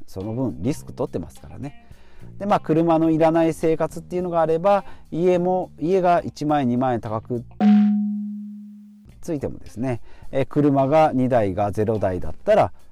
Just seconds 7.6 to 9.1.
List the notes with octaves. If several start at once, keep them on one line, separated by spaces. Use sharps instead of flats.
G#3